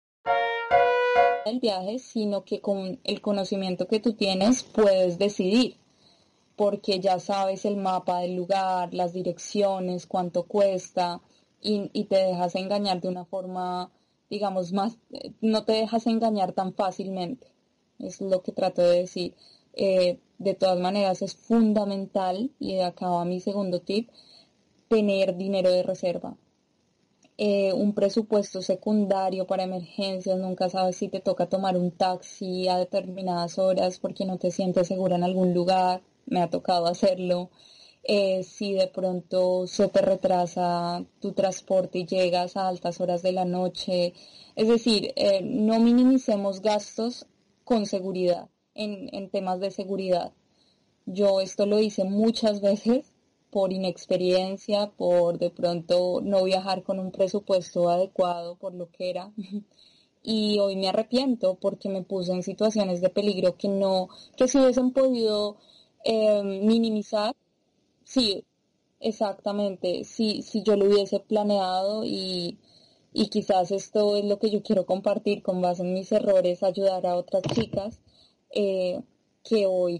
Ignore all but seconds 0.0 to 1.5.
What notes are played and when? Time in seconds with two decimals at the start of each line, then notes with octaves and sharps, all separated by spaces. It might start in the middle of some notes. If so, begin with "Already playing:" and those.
0.26 A#4 C#5 F5
0.71 B4 C#5 F5
1.16 C#5 F5